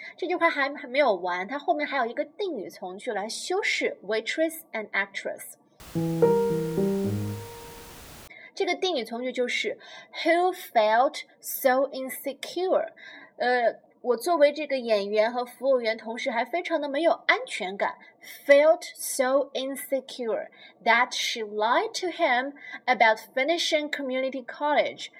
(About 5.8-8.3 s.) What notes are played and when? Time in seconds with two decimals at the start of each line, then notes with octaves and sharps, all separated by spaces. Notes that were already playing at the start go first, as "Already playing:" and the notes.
5.95 E3
6.22 G3 A#4
6.50 E3
6.77 G3
7.04 G#2